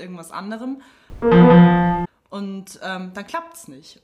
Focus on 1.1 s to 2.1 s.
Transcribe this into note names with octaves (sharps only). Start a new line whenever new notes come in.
A#3
F3
B3
F3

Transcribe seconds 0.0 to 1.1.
irgendwas anderem.